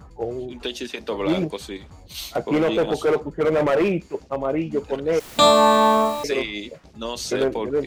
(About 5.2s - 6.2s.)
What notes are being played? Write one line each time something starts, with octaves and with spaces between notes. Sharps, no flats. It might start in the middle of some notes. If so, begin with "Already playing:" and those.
A3 D4